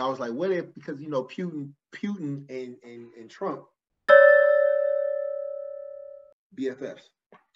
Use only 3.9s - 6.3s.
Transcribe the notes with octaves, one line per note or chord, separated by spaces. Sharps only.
C#5 D5 E6 A6